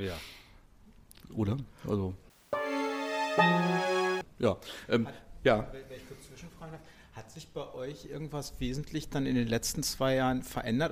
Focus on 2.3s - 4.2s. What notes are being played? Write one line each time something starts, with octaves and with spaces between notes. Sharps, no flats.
C#4 A4 D5 C7
D#5 A5
F3 F#3 G#4 D#5 G#5 A5
F#4